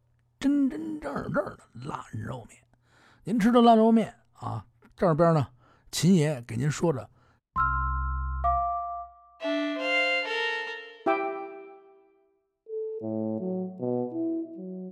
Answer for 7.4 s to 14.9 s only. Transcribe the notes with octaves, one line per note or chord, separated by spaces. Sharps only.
C2 C6 E6 F6
F5 D6
D4 E5
C5 F5
A4 A#4
E4 G4 E5 G5 D6 E6
A4
A2
F#3
B2
E4
F#3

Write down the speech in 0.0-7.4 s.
真真正正的烂肉面。您吃的烂肉面啊，这边呢，秦爷给您说着